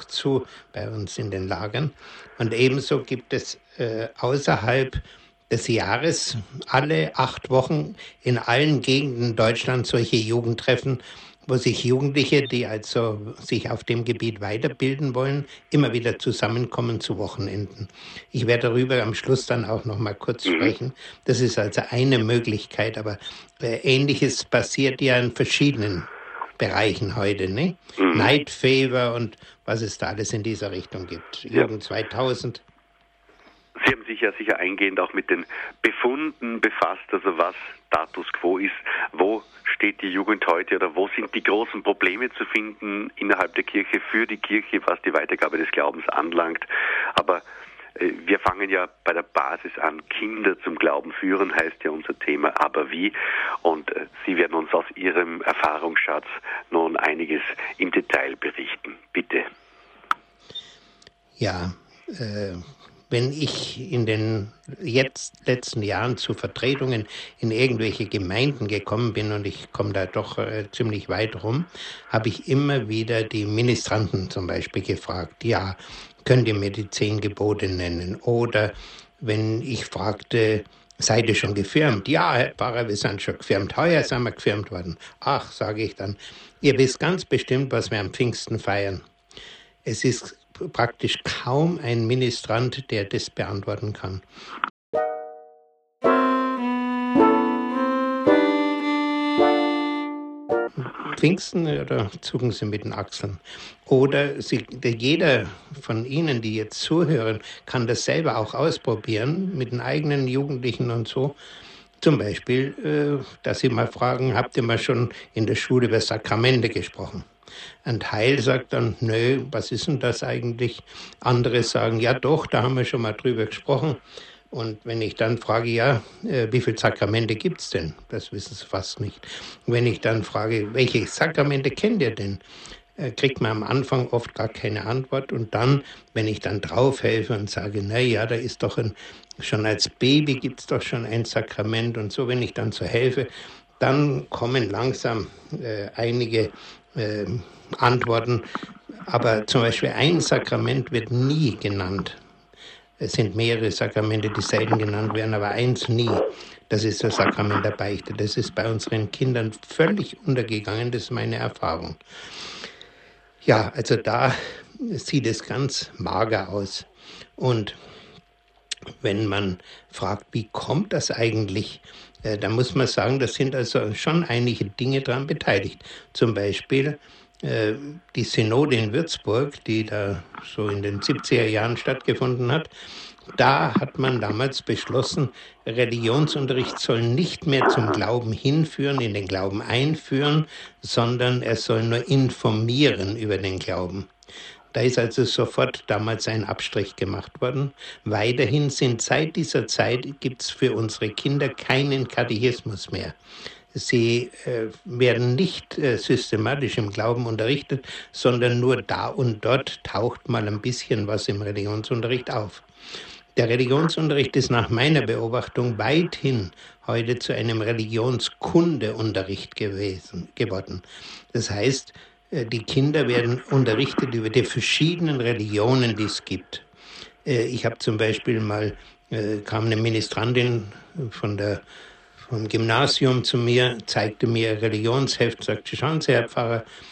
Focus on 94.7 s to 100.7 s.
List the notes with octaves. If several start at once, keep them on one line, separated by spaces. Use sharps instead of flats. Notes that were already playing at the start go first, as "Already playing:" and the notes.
A#4 D#5 F#5
C4 F#4 A#4 C#5 E5
B3
C#4 E4 A4
C4
D4 D#4 G4 B4 D5
D4
F4 A4 D5 F#5
F4 A#4 D5 F#5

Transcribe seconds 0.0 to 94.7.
zu bei uns in den Lagern. Und ebenso gibt es äh, außerhalb des Jahres alle acht Wochen in allen Gegenden Deutschlands solche Jugendtreffen, wo sich Jugendliche, die also sich auf dem Gebiet weiterbilden wollen, immer wieder zusammenkommen zu Wochenenden. Ich werde darüber am Schluss dann auch noch mal kurz mhm. sprechen. Das ist also eine Möglichkeit, aber äh, Ähnliches passiert ja in verschiedenen Bereichen heute, ne? Mhm. Night Fever und was es da alles in dieser Richtung gibt. Ja. Jugend 2000. Sie haben sich ja sicher eingehend auch mit den Befunden befasst, also was Status quo ist, wo steht die Jugend heute oder wo sind die großen Probleme zu finden innerhalb der Kirche für die Kirche, was die Weitergabe des Glaubens anlangt. Aber äh, wir fangen ja bei der Basis an. Kinder zum Glauben führen heißt ja unser Thema. Aber wie? Und äh, Sie werden uns aus Ihrem Erfahrungsschatz nun einiges im Detail berichten. Bitte. Ja, äh, wenn ich in den jetzt letzten Jahren zu Vertretungen in irgendwelche Gemeinden gekommen bin und ich komme da doch äh, ziemlich weit rum, habe ich immer wieder die Ministranten zum Beispiel gefragt, ja, könnt ihr mir die zehn Gebote nennen? Oder wenn ich fragte, seid ihr schon gefirmt? Ja, Herr Pfarrer, wir sind schon gefirmt. Heuer sind wir gefirmt worden. Ach, sage ich dann, ihr wisst ganz bestimmt, was wir am Pfingsten feiern. Es ist praktisch kaum ein Ministrant, der das beantworten kann.